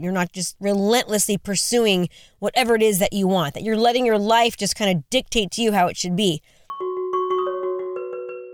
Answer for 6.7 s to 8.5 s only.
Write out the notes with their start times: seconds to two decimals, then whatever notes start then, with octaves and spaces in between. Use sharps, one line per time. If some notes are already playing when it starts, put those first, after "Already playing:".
Already playing: C#6
6.80 F#4
6.97 F#4
7.13 F#4 C#6
7.30 F#4 C#6
7.38 D#6
7.47 C#5
7.63 F#4
7.79 F#4
7.96 B4
8.13 B4
8.29 B4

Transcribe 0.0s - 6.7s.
You're not just relentlessly pursuing whatever it is that you want, that you're letting your life just kind of dictate to you how it should be.